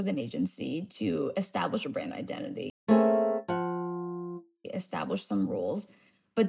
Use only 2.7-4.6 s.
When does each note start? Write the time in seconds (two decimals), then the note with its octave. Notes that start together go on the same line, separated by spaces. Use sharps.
2.88 A3 A#3 C4 C#4 G#4 E5
3.48 F3 F#5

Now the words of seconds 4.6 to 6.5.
establish some rules, but